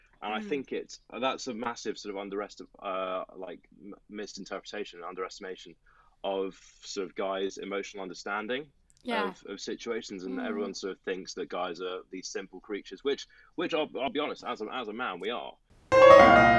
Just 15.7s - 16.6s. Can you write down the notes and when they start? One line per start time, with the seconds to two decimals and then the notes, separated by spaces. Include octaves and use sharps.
15.92 C5
16.02 C#5
16.10 D#5
16.19 C2 A#2 F5
16.36 D#5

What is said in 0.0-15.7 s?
and I think it's that's a massive sort of underestimate, uh, like misinterpretation and underestimation of sort of guys' emotional understanding Yeah. of, of situations, and everyone sort of thinks that guys are these simple creatures, which which I'll, I'll be honest, as a, as a man, we are.